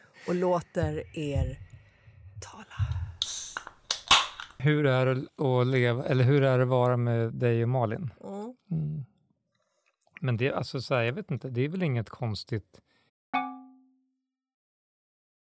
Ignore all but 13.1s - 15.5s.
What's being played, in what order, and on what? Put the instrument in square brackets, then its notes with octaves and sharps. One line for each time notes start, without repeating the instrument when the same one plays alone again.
[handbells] C4 F#5 G#5 D6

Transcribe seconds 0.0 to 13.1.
och låter er tala. Hur är det att leva, eller hur är det att vara med dig och Malin? Mm. Mm. Men det, alltså så här, jag vet inte, det är väl inget konstigt.